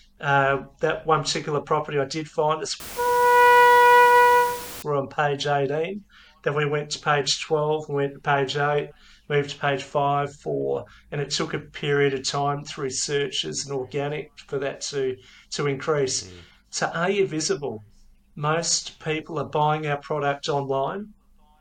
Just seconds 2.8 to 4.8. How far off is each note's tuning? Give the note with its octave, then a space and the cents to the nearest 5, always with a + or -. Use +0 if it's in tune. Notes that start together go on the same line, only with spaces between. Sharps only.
B4 -25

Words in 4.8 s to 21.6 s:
We're on page 18. Then we went to page 12, we went to page 8, moved to page 5, 4, and it took a period of time through searches and organic for that to, to increase. Mm. So, are you visible? most people are buying our product online.